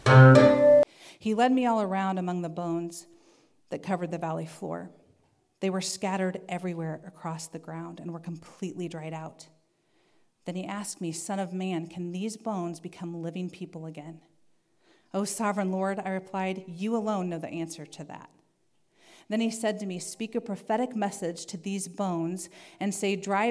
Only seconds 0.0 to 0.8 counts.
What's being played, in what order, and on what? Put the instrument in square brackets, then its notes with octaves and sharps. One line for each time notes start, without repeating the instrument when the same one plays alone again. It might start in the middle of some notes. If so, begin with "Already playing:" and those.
[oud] C3
D4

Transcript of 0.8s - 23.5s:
He led me all around among the bones that covered the valley floor. They were scattered everywhere across the ground and were completely dried out. Then he asked me, Son of man, can these bones become living people again? O sovereign Lord, I replied, you alone know the answer to that. Then he said to me, Speak a prophetic message to these bones and say, Dry